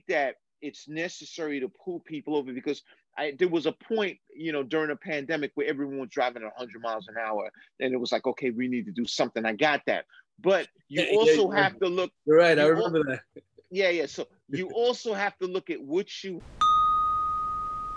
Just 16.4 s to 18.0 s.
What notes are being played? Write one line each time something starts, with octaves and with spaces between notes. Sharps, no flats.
D#6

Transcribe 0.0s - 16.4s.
that it's necessary to pull people over because I, there was a point, you know, during a pandemic where everyone was driving at 100 miles an hour, and it was like, okay, we need to do something. I got that, but you also yeah. have to look. you're right. I you remember that. Yeah, yeah. So you also have to look at what you